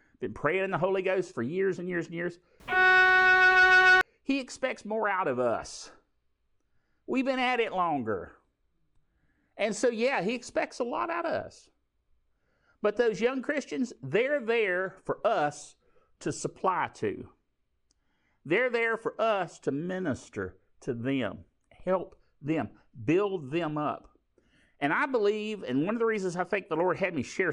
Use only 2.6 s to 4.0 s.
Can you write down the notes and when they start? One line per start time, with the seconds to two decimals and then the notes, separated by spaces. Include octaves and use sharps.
2.72 F#4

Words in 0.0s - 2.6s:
been praying in the Holy Ghost for years and years and years.